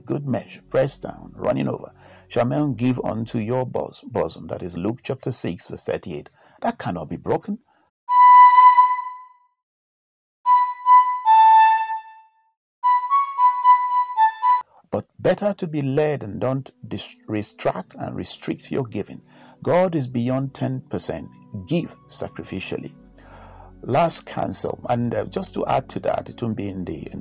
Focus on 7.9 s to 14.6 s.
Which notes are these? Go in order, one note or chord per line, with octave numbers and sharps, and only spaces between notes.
B5
B5
B5
A5
B5
C#6
B5
B5
B5
A5
B5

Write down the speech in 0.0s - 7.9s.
Good measure, pressed down, running over. Shall men give unto your bosom. That is Luke chapter 6, verse 38. That cannot be broken.